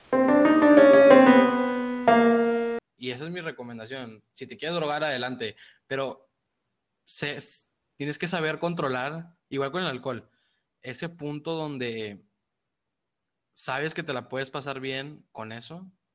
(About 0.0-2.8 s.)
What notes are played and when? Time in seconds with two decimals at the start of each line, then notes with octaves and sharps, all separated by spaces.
0.13 C4
0.28 D4
0.45 D#4
0.62 D4
0.77 C#4
0.93 C#4
1.10 C4
1.26 B3
2.08 A#3